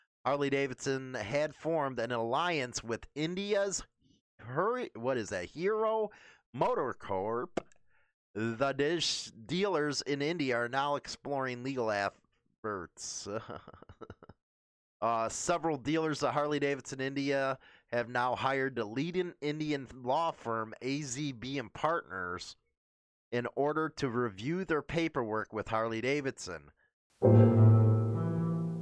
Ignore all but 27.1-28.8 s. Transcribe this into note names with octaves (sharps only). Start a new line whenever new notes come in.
A2 G3 A#3 F4 C5
A2
E3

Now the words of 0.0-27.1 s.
Harley Davidson had formed an alliance with India's what is that? Hero MotoCorp the dish dealers in India are now exploring legal efforts. uh, several dealers of Harley Davidson India have now hired the leading Indian law firm AZB and Partners in order to review their paperwork with Harley Davidson.